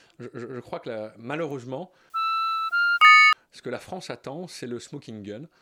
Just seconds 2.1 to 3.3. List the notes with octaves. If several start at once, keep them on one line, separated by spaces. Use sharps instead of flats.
E6
F6
D#6 A6 C#7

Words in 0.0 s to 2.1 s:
je, crois que malheureusement,